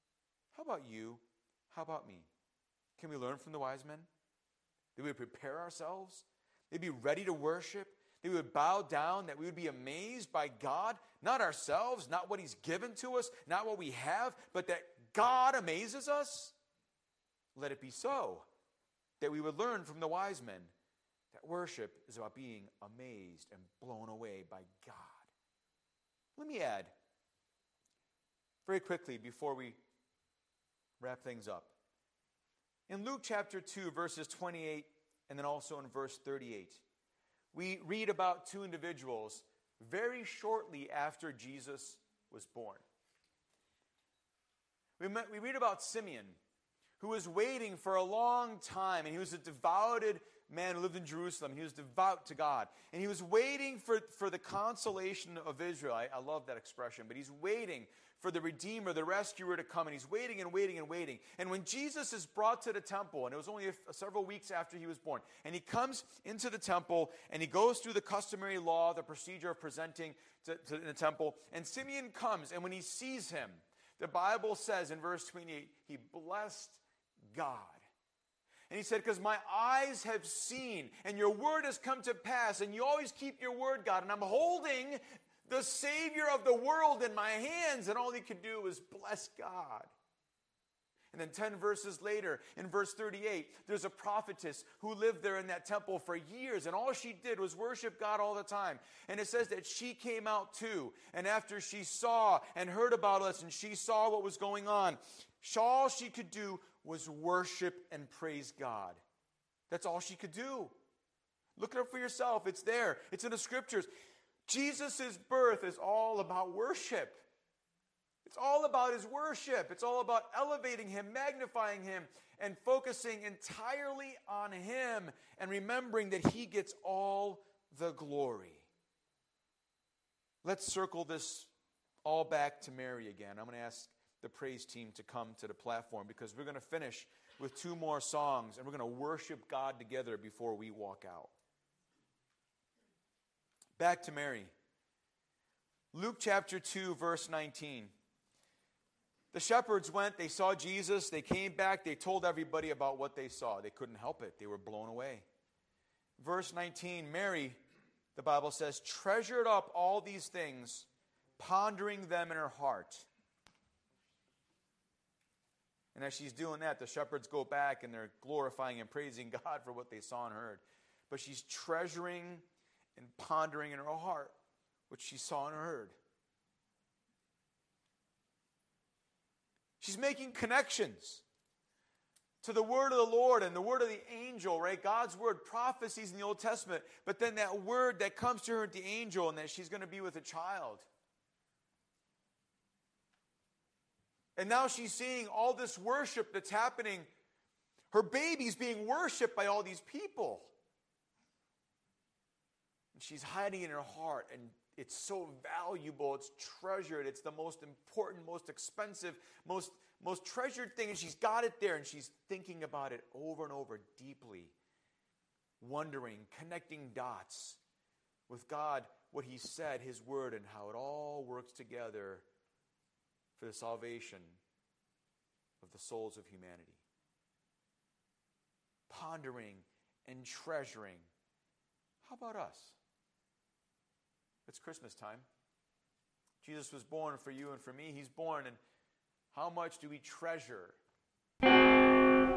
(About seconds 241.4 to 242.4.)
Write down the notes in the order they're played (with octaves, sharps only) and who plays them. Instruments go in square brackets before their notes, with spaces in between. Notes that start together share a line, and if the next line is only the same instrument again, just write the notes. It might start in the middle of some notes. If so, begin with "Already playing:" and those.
[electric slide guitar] C4 F#4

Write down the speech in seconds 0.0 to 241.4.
How about you? How about me? Can we learn from the wise men? That we prepare ourselves? They'd be ready to worship? We would bow down, that we would be amazed by God, not ourselves, not what He's given to us, not what we have, but that God amazes us? Let it be so. That we would learn from the wise men that worship is about being amazed and blown away by God. Let me add, very quickly, before we wrap things up. In Luke chapter 2, verses 28, and then also in verse 38, we read about two individuals very shortly after Jesus was born. We, met, we read about Simeon, who was waiting for a long time, and he was a devoted man who lived in Jerusalem. He was devout to God. And he was waiting for, for the consolation of Israel. I, I love that expression, but he's waiting for the Redeemer, the rescuer to come, and he's waiting and waiting and waiting. And when Jesus is brought to the temple, and it was only a, several weeks after he was born, and he comes into the temple and he goes through the customary law, the procedure of presenting to, to the temple, and Simeon comes, and when he sees him, the Bible says in verse 28, he blessed God. And he said, Because my eyes have seen, and your word has come to pass, and you always keep your word, God. And I'm holding the Savior of the world in my hands. And all he could do was bless God. And then 10 verses later, in verse 38, there's a prophetess who lived there in that temple for years, and all she did was worship God all the time. And it says that she came out too. And after she saw and heard about us, and she saw what was going on, all she could do was worship and praise God. That's all she could do. Look it up for yourself. It's there, it's in the scriptures. Jesus' birth is all about worship. It's all about his worship. It's all about elevating him, magnifying him, and focusing entirely on him and remembering that he gets all the glory. Let's circle this all back to Mary again. I'm going to ask the praise team to come to the platform because we're going to finish with two more songs and we're going to worship God together before we walk out. Back to Mary. Luke chapter 2, verse 19. The shepherds went, they saw Jesus, they came back, they told everybody about what they saw. They couldn't help it, they were blown away. Verse 19 Mary, the Bible says, treasured up all these things, pondering them in her heart. And as she's doing that, the shepherds go back and they're glorifying and praising God for what they saw and heard. But she's treasuring and pondering in her heart what she saw and heard. She's making connections to the word of the Lord and the word of the angel, right? God's word, prophecies in the Old Testament, but then that word that comes to her, the angel, and that she's going to be with a child. And now she's seeing all this worship that's happening. Her baby's being worshiped by all these people. And she's hiding in her heart, and it's so valuable, it's treasured, it's the most important, most expensive, most, most treasured thing, and she's got it there, and she's thinking about it over and over deeply, wondering, connecting dots with God, what He said, His Word, and how it all works together for the salvation of the souls of humanity. Pondering and treasuring. How about us? It's Christmas time. Jesus was born for you and for me. He's born, and how much do we treasure